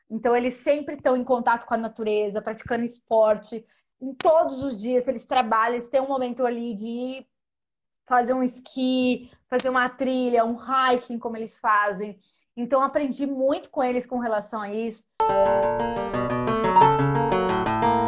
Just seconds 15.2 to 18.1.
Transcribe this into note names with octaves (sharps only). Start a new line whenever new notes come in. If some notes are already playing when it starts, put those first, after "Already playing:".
Already playing: A4 A5
G3
A#2
A#2
A#3
G3
B2
B2
A3
F#3
A#5
C#3 A4 A5
C#3
A#3
F#3
A2
A2
A#3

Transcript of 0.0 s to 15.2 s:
então eles sempre estão em contato com a natureza, praticando esporte. Em todos os dias eles trabalham, eles têm um momento ali de fazer um esqui, fazer uma trilha, um hiking, como eles fazem. Então aprendi muito com eles com relação a isso.